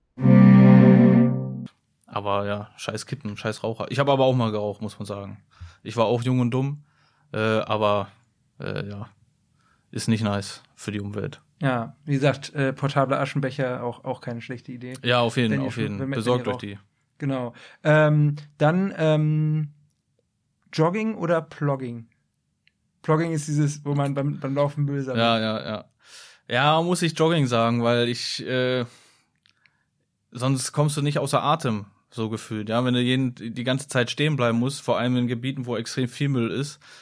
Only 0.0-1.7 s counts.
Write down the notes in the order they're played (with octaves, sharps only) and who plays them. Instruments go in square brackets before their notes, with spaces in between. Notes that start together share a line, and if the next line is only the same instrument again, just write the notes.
[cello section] C3 G3 A#3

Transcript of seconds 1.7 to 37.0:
Aber ja, scheiß Kippen, scheiß Raucher. Ich habe aber auch mal geraucht, muss man sagen. Ich war auch jung und dumm, äh, aber äh, ja, ist nicht nice für die Umwelt. Ja, wie gesagt, äh, portable Aschenbecher auch auch keine schlechte Idee. Ja, auf jeden, auf jeden. Besorgt euch die. Genau. Ähm, dann ähm, Jogging oder Plogging? Plogging ist dieses, wo man beim, beim Laufen Müll sammelt. Ja, ja, ja. Ja, muss ich Jogging sagen, weil ich äh, sonst kommst du nicht außer Atem, so gefühlt. Ja, wenn du jeden, die ganze Zeit stehen bleiben musst, vor allem in Gebieten, wo extrem viel Müll ist,